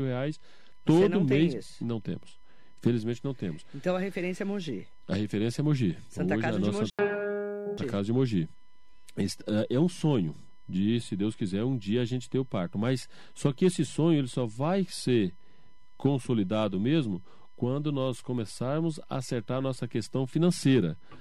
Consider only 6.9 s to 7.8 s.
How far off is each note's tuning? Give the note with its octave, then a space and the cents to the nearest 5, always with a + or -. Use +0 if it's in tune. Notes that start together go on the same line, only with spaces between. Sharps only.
G#3 -25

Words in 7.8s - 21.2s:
Santa Casa de Mogi. É- É um sonho de, se Deus quiser, um dia a gente ter o parto. Mas só que esse sonho ele só vai ser consolidado mesmo quando nós começarmos a acertar a nossa questão financeira.